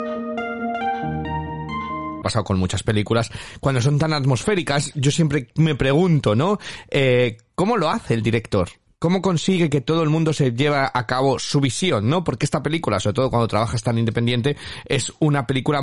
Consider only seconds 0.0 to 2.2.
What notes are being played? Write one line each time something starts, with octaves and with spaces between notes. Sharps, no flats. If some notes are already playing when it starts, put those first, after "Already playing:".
Already playing: A#3 D#5
A#3
A#3 F5
A#3
F5
A#3 G5
D#2
D#2 A#5
D#2
A3 C6
D#4